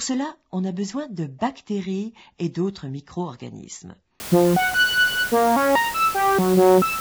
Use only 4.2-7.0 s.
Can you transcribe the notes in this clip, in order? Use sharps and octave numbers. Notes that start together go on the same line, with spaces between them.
F3
F#5
F#6
A#3
C#4
A#5
E6
G4
F#3
F#3
E6